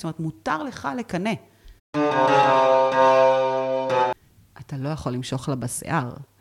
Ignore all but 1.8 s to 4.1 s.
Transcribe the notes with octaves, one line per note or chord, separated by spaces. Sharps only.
D3
C3
C#3
C3
C3
B2